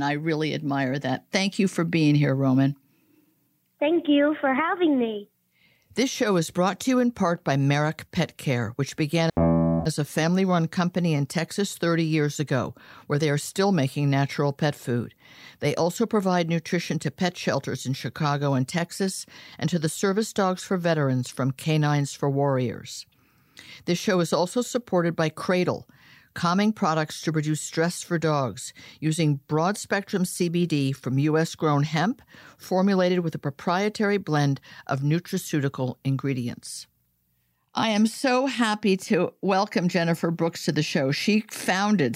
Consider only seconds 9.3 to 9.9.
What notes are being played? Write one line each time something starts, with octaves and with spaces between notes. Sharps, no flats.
E2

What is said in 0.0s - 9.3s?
I really admire that. Thank you for being here, Roman. Thank you for having me. This show is brought to you in part by Merrick Pet Care, which began